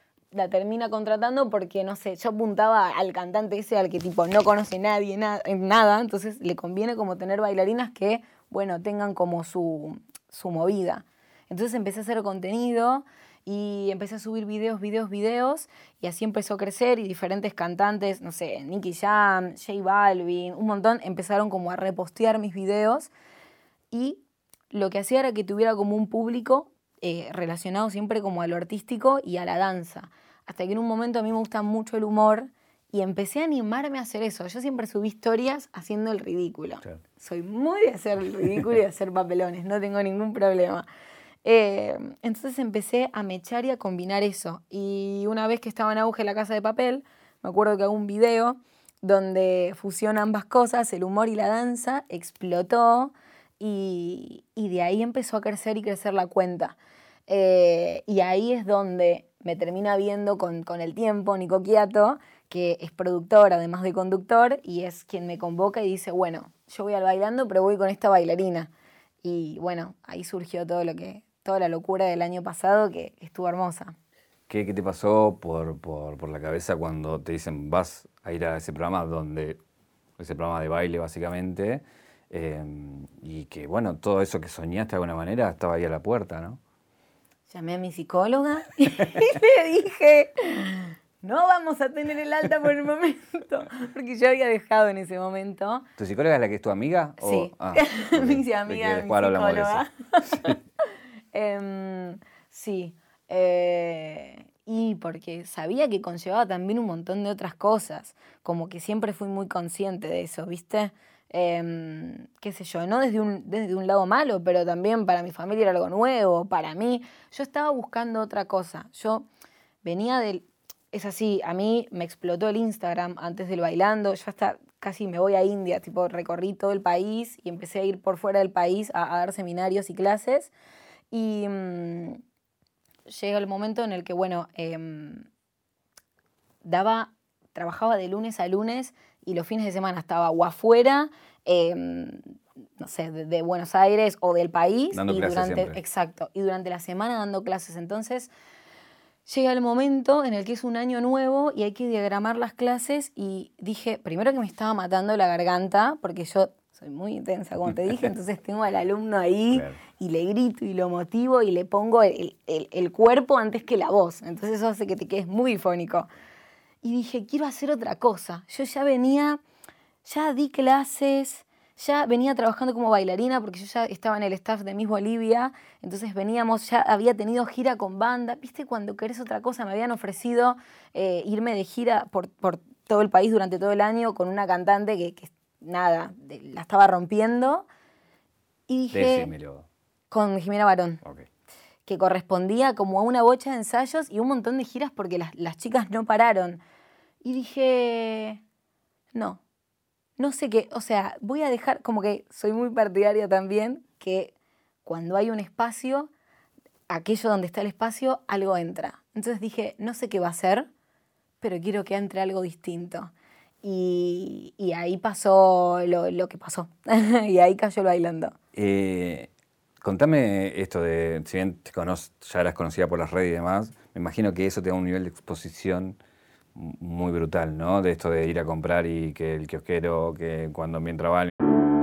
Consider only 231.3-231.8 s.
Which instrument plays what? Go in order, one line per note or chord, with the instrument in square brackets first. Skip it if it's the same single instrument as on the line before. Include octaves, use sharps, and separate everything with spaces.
[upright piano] D2 D3 A3 E4